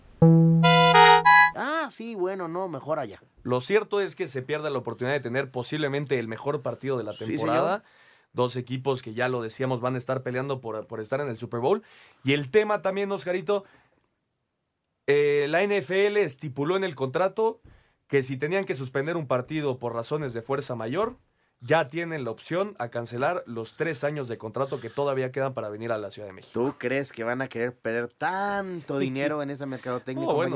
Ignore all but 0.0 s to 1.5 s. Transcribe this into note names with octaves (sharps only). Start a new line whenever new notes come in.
E3
B4 F5
G#4 A#4 F#5
G#5 B5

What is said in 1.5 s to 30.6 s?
Ah, sí, bueno, no, mejor allá. Lo cierto es que se pierde la oportunidad de tener posiblemente el mejor partido de la Sí, temporada. Dos equipos que ya lo decíamos van a estar peleando por, por estar en el Super Bowl. Y el tema también, Oscarito, eh, la NFL estipuló en el contrato que si tenían que suspender un partido por razones de fuerza mayor, ya tienen la opción a cancelar los tres años de contrato que todavía quedan para venir a la Ciudad de México. ¿Tú crees que van a querer perder tanto dinero en ese mercado técnico, No, bueno,